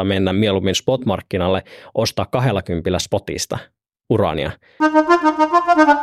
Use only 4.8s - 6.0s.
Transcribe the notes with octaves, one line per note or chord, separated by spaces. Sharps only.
D#4
D#4
F4
D#4
D#4
F4
F4
D#4
D4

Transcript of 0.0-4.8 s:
mennä mieluummin spot-markkinalle, ostaa 20 spotista urania